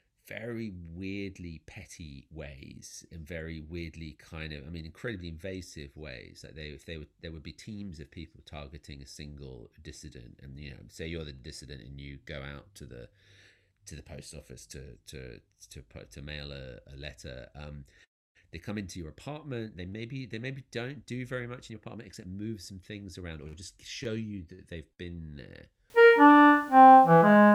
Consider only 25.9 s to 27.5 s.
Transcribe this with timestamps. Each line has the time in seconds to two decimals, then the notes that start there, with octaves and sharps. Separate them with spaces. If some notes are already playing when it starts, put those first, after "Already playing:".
25.97 A#4
26.19 D4
26.71 C4
27.06 E3
27.23 G#3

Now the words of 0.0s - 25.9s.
very weirdly petty ways in very weirdly kind of i mean incredibly invasive ways. Like they if they would there would be teams of people targeting a single dissident and you know say you're the dissident and you go out to the to the post office to to to put to mail a, a letter um they come into your apartment. They maybe they maybe don't do very much in your apartment except move some things around or just show you that they've been there